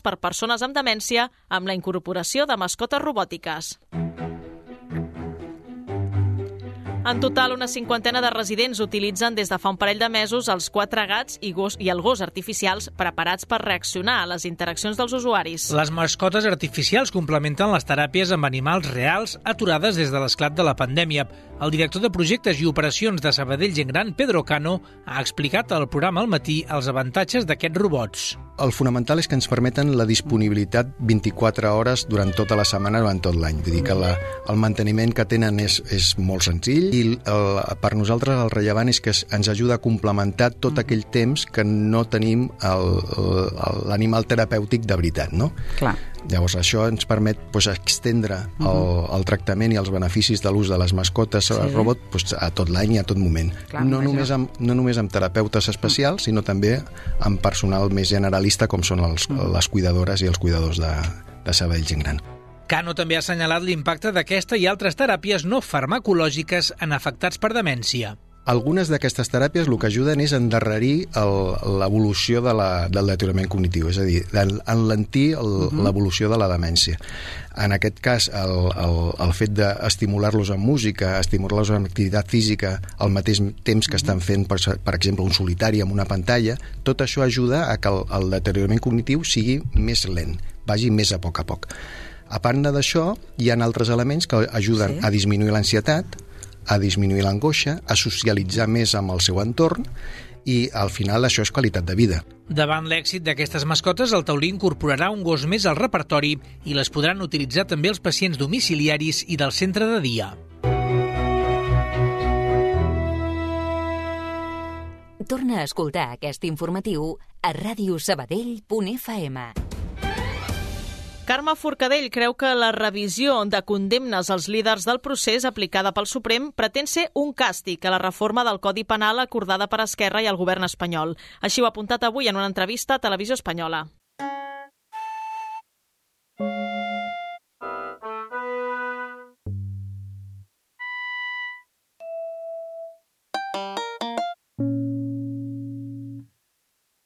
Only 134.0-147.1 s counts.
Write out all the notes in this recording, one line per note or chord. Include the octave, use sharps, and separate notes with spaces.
C#4
A5
G#3 C#5 F5
C2 G3 B3 B4 E5 F5
A3
B3 B4
G2
B5
E5
G5
G3
A#4
A#3
F5
A#2 C#4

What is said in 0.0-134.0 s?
per persones amb demència amb la incorporació de mascotes robòtiques. En total, una cinquantena de residents utilitzen des de fa un parell de mesos els quatre gats i, gos, i el gos artificials preparats per reaccionar a les interaccions dels usuaris. Les mascotes artificials complementen les teràpies amb animals reals aturades des de l'esclat de la pandèmia. El director de projectes i operacions de Sabadell Gent Gran, Pedro Cano, ha explicat al programa al matí els avantatges d'aquests robots. El fonamental és que ens permeten la disponibilitat 24 hores durant tota la setmana, durant tot l'any. Vull dir que la, el manteniment que tenen és, és molt senzill i el, per nosaltres el rellevant és que ens ajuda a complementar tot aquell temps que no tenim l'animal terapèutic de veritat, no? Clar. Llavors això ens permet pues, extendre el, el tractament i els beneficis de l'ús de les mascotes sí. al robot pues, a tot l'any i a tot moment. Clar, no, només amb, no només amb terapeutes especials, sinó també amb personal més generalista com són els, les cuidadores i els cuidadors de, de Sabadell Gent Gran. Cano també ha assenyalat l'impacte d'aquesta i altres teràpies no farmacològiques en afectats per demència. Algunes d'aquestes teràpies el que ajuden és endarrerir l'evolució de la, del deteriorament cognitiu, és a dir, enlentir l'evolució de la demència. En aquest cas, el, el, el fet d'estimular-los amb música, estimular-los amb activitat física al mateix temps que estan fent, per, per exemple, un solitari amb una pantalla, tot això ajuda a que el, el deteriorament cognitiu sigui més lent, vagi més a poc a poc. A part d'això, hi ha altres elements que ajuden sí. a disminuir l'ansietat, a disminuir l'angoixa, a socialitzar més amb el seu entorn i al final això és qualitat de vida. Davant l'èxit d'aquestes mascotes, el taulí incorporarà un gos més al repertori i les podran utilitzar també els pacients domiciliaris i del centre de dia. Torna a escoltar aquest informatiu a radiosabadell.fm. Carme Forcadell creu que la revisió de condemnes als líders del procés aplicada pel Suprem pretén ser un càstig a la reforma del Codi Penal acordada per Esquerra i el govern espanyol. Així ho ha apuntat avui en una entrevista a Televisió Espanyola.